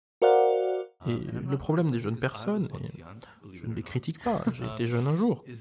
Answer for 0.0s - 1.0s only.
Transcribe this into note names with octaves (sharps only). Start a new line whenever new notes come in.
F#4 A#4 C5 D5 F5 F#5